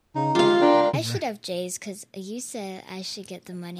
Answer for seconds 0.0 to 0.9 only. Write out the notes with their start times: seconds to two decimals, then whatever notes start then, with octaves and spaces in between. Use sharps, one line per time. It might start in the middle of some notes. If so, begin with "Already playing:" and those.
0.15 C#3 D#4
0.35 G#3 F4 G4 F5
0.61 D4 A#4 G5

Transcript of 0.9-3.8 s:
I should have Jay's because you said I should get the money.